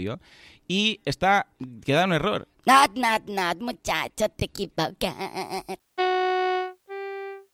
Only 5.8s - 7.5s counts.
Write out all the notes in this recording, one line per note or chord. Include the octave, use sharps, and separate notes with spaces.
F#4
G4